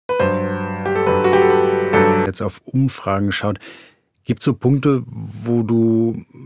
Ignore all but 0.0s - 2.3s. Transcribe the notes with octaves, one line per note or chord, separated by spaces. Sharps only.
B4
G2 F#3 C5
G4
A4
G2 F#3 B4
F#4
G4
A4
B4
G2 F#3 A4